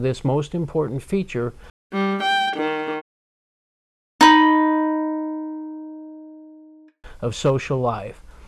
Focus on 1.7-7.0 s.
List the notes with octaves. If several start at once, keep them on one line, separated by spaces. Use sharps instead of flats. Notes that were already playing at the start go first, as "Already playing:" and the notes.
G3
G5
D#3
D#4 B5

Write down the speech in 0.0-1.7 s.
this most important feature